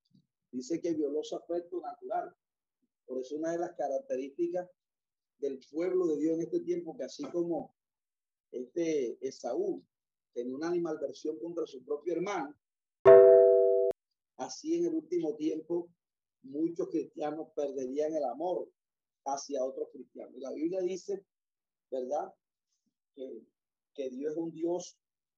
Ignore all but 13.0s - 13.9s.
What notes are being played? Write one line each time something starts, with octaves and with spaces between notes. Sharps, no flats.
G4 B4 E5